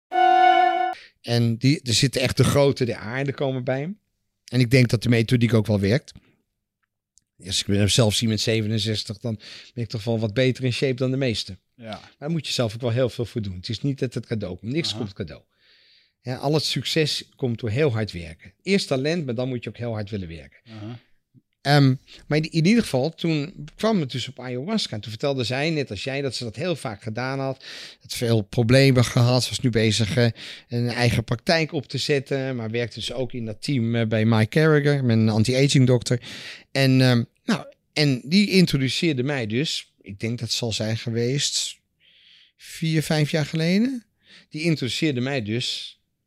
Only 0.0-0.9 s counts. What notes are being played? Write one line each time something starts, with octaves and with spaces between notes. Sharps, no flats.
F4 F#5